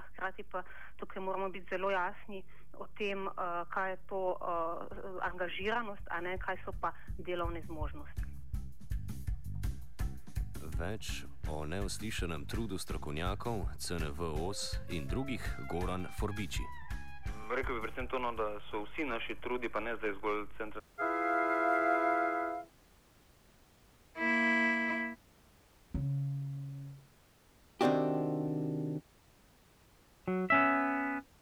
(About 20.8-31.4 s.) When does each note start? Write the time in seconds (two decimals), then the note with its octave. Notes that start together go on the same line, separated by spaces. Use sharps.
21.00 E4 F4 G#4 B4 E5 F5
24.19 A#3 E4
25.94 C#3
27.81 C3 D#3 C4 D4 F#4 G4
30.28 F#3
30.50 B3 C#4 E5